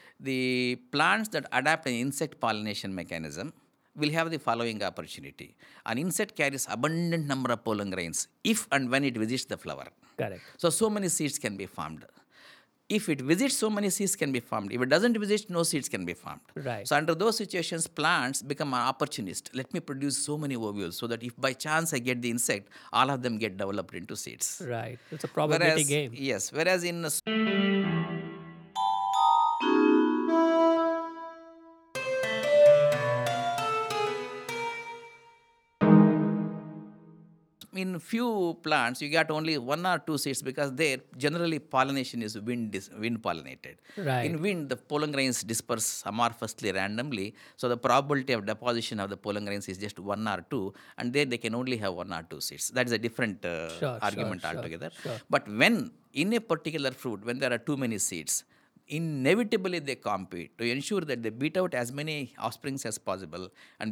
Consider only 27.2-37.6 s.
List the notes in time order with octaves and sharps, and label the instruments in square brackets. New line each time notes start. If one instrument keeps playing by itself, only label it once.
[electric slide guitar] A3
G3
E2
[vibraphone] G5 A5 B5
A5 A#5 D#6
B3 C#4 D#4 F4 F#4 G#4
[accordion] E4
[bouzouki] C5
A3
D4
D3
B2
F5
A4
G#4
B3
A#4
[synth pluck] D#3 E3 G#3 D#4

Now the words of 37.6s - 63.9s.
in few plants you get only one or two seeds because there generally pollination is wind wind pollinated. Right. In wind, the pollen grains disperse amorphously randomly, so the probability of deposition of the pollen grains is just one or two, and there they can only have one or two seeds. That is a different uh, Sure, argument sure, altogether. sure. But when in a particular fruit, when there are too many seeds, inevitably they compete to ensure that they beat out as many offsprings as possible and